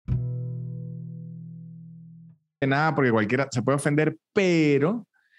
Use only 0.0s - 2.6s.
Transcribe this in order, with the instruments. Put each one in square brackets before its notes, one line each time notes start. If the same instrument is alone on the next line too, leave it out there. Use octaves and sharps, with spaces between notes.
[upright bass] B2 E3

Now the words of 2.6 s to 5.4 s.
de nada porque cualquiera se puede ofender, pero